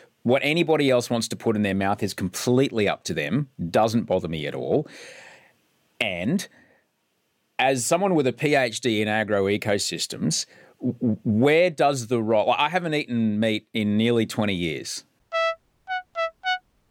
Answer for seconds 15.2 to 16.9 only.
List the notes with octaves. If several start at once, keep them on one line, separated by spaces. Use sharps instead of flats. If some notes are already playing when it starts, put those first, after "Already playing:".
E5
F#5
E5
F#5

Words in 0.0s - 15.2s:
what anybody else wants to put in their mouth is completely up to them, doesn't bother me at all. And as someone with a PhD in agro ecosystems, where does the role? I haven't eaten meat in nearly 20 years,